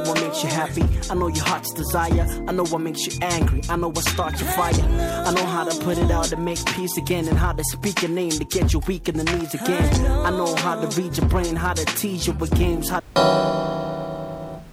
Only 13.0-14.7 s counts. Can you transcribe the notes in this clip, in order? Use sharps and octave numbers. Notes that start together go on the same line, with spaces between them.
D#2 E3 F#3 C#4